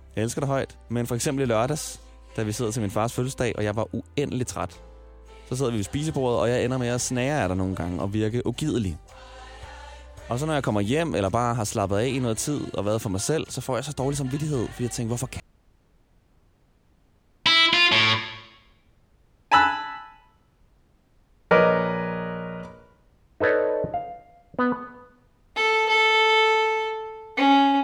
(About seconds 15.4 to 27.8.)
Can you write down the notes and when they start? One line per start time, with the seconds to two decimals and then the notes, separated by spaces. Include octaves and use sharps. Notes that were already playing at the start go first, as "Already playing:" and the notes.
17.47 E4
17.73 F4
17.92 A2
19.52 G#5 A5 B5 E6 F#6
21.51 A#1 A#4 B4 C#5 D#5 D6
23.40 D#4 A4 B4 C#5 D5
23.94 F5
24.59 B3
25.56 A4
25.89 A4
27.37 C#4